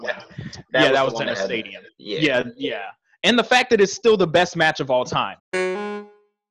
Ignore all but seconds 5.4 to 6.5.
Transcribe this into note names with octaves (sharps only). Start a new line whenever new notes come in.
F#3
G#3